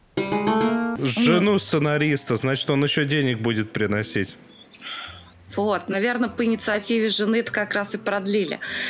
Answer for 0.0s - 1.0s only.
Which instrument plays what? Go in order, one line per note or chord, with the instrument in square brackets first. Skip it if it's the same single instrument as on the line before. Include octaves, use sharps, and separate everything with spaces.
[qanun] G3
G#3
A3
A#3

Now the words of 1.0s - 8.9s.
Жену сценариста, значит, он еще денег будет приносить. Вот, наверное, по инициативе жены это как раз и продлили.